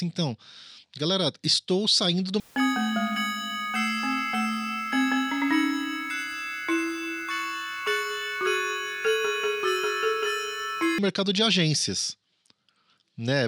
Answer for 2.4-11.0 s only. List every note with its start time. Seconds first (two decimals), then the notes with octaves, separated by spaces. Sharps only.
2.56 C4 D#6 G#6 C#7 F#7
2.76 A3
2.96 G#3
3.16 D#6 G#6 C#7 F#7
3.74 A3 E6 C7 E7
4.03 C4
4.34 A3 E6 C7 E7
4.92 C4 G#6 C#7 F#7
5.12 C4
5.31 C#4
5.42 C#4
5.51 D#4 G#6 C#7 F#7
6.10 F#6 C7 E7
6.68 E4 F#6 C7 E7
7.28 C#6 F#6 A6 C#7 F#7
7.86 G#4 C#6 F#6 A6 C#7 F#7
8.41 F#4
8.45 G#4 G#6 D#7 F#7
9.04 A4 G#6 D#7 F#7
9.24 G#4
9.43 G#4
9.63 F#4 E6 A6 D#7 F#7
9.84 G#4
10.03 A4
10.22 G#4 E6 A6 D#7 F#7
10.81 E4 G#6 C7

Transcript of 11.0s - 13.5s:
mercado de agências. Né?